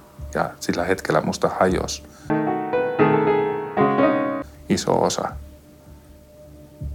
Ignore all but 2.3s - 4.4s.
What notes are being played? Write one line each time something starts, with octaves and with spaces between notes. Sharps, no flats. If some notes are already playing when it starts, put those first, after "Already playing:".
Already playing: D#3 A3 D#4
F#4
B4
D#3 A3 G#4
A4
G#4
C#3 G#3 F#4
C#4
D#4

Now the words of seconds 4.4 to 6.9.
iso osa.